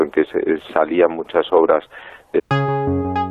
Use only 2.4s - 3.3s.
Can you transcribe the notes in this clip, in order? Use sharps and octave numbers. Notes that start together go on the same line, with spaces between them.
C#3 G#4
C#3
F#2
F#2
G#4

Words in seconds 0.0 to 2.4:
en que se, salían muchas obras de